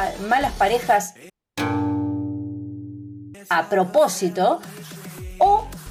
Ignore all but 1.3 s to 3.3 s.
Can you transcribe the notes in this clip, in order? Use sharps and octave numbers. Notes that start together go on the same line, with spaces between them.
G2 A#2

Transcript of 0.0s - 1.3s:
malas parejas